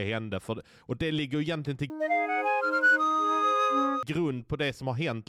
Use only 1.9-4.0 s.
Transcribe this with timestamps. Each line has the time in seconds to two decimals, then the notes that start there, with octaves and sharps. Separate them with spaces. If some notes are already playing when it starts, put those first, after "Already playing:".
Already playing: D#4
1.98 D#5
2.08 G#4 F5
2.27 F#5
2.35 C5
2.44 G#5
2.62 D#4 F6
2.73 F6
2.81 F#6
2.89 D#4
2.98 D#6
3.16 G#4
3.42 C5
3.69 C#4